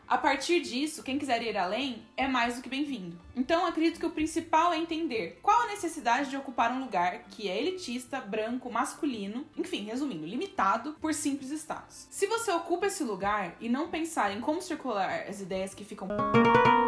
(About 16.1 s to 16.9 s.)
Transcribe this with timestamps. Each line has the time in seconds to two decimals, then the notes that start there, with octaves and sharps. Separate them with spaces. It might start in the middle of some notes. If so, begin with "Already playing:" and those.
Already playing: G#3
16.19 C#4
16.34 A#3 A#4
16.45 C#4 A#4
16.54 B4
16.65 B3 A#4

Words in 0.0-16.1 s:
A partir disso, quem quiser ir além é mais do que bem-vindo. Então, acredito que o principal é entender qual a necessidade de ocupar um lugar que é elitista, branco, masculino, enfim, resumindo, limitado por simples status. Se você ocupa esse lugar e não pensar em como circular as ideias que ficam